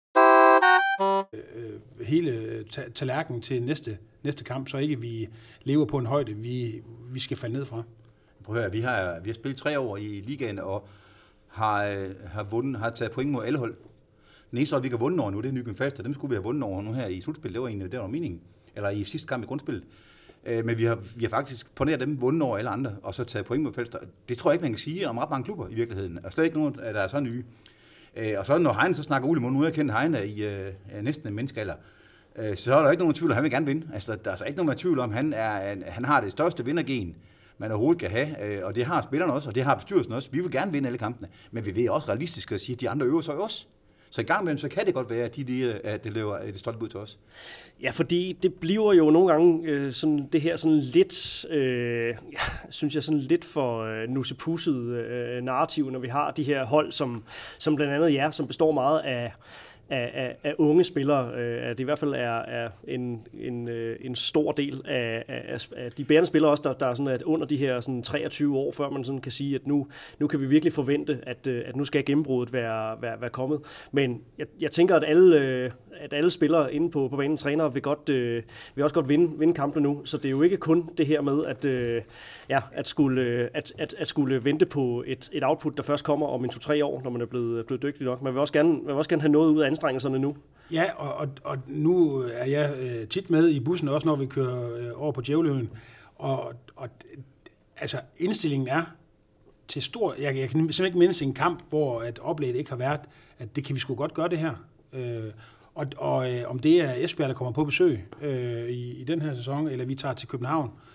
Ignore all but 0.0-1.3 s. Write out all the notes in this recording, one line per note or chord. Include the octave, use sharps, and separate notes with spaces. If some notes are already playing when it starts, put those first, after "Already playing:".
E4 G4 C5
F#4 G5 A#5
G5
G3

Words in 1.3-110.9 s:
øh hele tallerkenen til næste, næste kamp, så ikke vi lever på en højde, vi, vi skal falde ned fra. Prøv at høre, vi har, vi har spillet tre år i ligaen, og har, øh, har, vundet, har taget point mod alle hold. Den eneste hold, vi kan vundet over nu, det er Nykøbing Falster. Dem skulle vi have vundet over nu her i slutspillet. Det var egentlig det var meningen. Eller i sidste kamp i grundspillet. Øh, men vi har, vi har faktisk på nær dem vundet over alle andre, og så taget point på Falster. Det tror jeg ikke, man kan sige om ret mange klubber i virkeligheden. Og slet ikke nogen, der er så nye. Øh, og så når Heine så snakker Ole Mund, nu har jeg kendt Heine i øh, næsten en menneskealder, øh, så er der ikke nogen tvivl om, at han vil gerne vinde. Altså, der, er altså ikke nogen tvivl om, at han, er, han har det største vindergen, man overhovedet kan have, øh, og det har spillerne også, og det har bestyrelsen også. Vi vil gerne vinde alle kampene, men vi ved også realistisk at sige, at de andre øver sig også. Så i gang med så kan det godt være, at de, lige øh, at det lever et stolt bud til os. Ja, fordi det bliver jo nogle gange øh, sådan, det her sådan lidt, øh, ja, synes jeg, sådan lidt for øh, nusepusset øh, narrativ, når vi har de her hold, som, som blandt andet jer, som består meget af af, af, af unge spillere, øh, at det i hvert fald er, er en, en, øh, en stor del af, af, af de bærende spillere også, der, der er sådan, at under de her sådan 23 år, før man sådan kan sige, at nu, nu kan vi virkelig forvente, at, øh, at nu skal gennembruddet være, være, være kommet. Men jeg, jeg tænker, at alle, øh, at alle spillere inde på, på banen, trænere, vil, godt, øh, vil også godt vinde, vinde kampen nu. Så det er jo ikke kun det her med, at, øh, ja, at, skulle, øh, at, at, at skulle vente på et, et output, der først kommer om en 2-3 år, når man er blevet, blevet dygtig nok. Man vil også gerne, man vil også gerne have noget ud af anstrengelserne nu. Ja, og, og, og nu er jeg øh, tit med i bussen, også når vi kører øh, over på Djævleøen. Og, og altså, indstillingen er til stor... Jeg, jeg kan simpelthen ikke mindes en kamp, hvor at oplægget ikke har været, at det kan vi sgu godt gøre det her. Øh, og, og øh, om det er Esbjerg, der kommer på besøg øh, i, i den her sæson, eller vi tager til København,